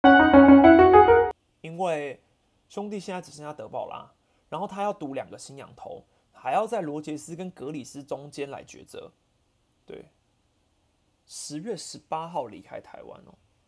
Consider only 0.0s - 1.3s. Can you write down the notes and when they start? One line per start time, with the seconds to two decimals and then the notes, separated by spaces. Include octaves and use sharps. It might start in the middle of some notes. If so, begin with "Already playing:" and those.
0.04 C#4 F#5
0.19 D#4
0.33 C#4
0.48 C#4
0.64 E4 F#5
0.79 F#4
0.93 G#4
1.08 A#4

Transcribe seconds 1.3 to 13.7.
因为兄弟现在只剩下德保拉，然后他要赌两个新羊头，还要在罗杰斯跟格里斯中间来抉择。对，十月十八号离开台湾哦，